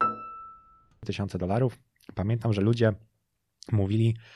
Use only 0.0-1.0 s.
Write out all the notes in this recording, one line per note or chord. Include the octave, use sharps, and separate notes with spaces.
E6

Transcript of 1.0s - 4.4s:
tysiące dolarów. Pamiętam, że ludzie mówili,